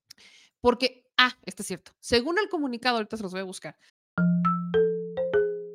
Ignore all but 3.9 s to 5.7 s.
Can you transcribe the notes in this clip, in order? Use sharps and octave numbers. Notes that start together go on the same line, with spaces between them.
F3
E6
A4
C5
G#4